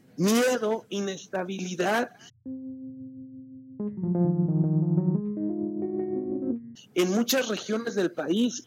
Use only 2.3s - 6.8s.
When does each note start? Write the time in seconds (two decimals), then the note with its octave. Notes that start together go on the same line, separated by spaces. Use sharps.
2.46 C4
3.80 G#3
3.97 F#3
4.03 F3
4.15 F3
4.25 D#3
4.48 D#3
4.64 D#3
4.82 F3
4.98 F#3
5.14 G#3
5.37 D#4
5.49 F4
5.82 F#4
5.99 F#4
6.16 C4
6.32 C#4
6.42 C4
6.50 A#3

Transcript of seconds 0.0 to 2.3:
miedo, inestabilidad